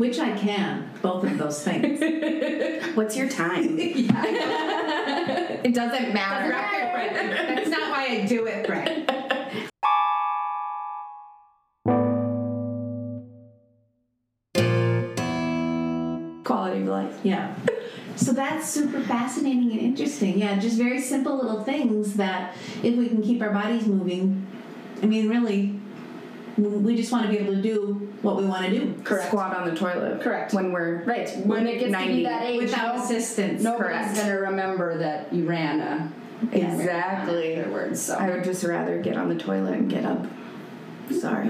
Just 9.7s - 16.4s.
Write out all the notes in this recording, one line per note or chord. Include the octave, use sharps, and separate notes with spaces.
G#5 A5 B5 C#6 D6
A2 B3 D5
A#2 F3
E2 E4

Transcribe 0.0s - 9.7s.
Which I can, both of those things. What's your time? It doesn't matter. That's not why I do it, Brett.